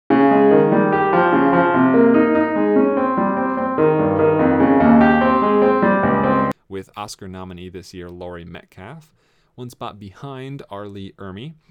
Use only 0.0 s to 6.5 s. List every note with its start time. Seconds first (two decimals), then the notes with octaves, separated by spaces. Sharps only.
0.10 C#3
0.31 G#3
0.51 D#3
0.72 G3
0.92 G4
1.13 F3
1.33 C#3
1.53 F3
1.74 C3
1.94 A#3
2.14 D#4
2.35 D#4
2.56 G#3
2.76 C#4
2.97 C4
3.17 G3
3.37 C4
3.57 C4
3.78 D#3
3.99 G2
4.19 D#3
4.39 F2
4.60 C#3
4.80 D#2
5.01 G4
5.21 C4
5.42 G#3
5.62 C4
5.82 G3
6.03 C#2
6.24 C4